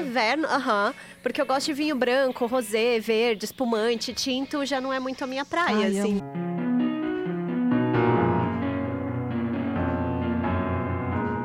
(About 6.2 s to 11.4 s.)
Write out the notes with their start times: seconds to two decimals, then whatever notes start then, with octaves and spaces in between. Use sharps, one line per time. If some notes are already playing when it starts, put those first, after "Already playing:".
Already playing: C#3
6.35 F3
6.58 B3
6.79 D#4
7.02 F#4
7.26 F3
7.48 B3
7.71 B2 D#4
7.94 A#2 F#4
8.07 G#2
8.16 F#2 F3
8.39 A#3
8.62 C#4
8.85 B2
9.07 B2
9.30 A#3
9.53 C#4
9.76 F2 B2
9.98 B2
10.22 A#3
10.43 F#2 C#4
10.67 B2
10.90 B2
11.11 G#2 A#3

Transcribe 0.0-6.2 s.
inverno, aham, porque eu gosto de vinho branco, rosé, verde, espumante, tinto, já não é muito a minha praia, Ai, assim, amo.